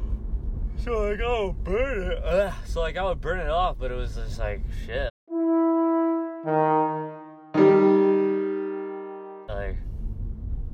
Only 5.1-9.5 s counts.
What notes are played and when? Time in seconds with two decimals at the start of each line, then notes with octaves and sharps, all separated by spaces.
5.31 E4
6.45 D#3
7.54 D#3 G3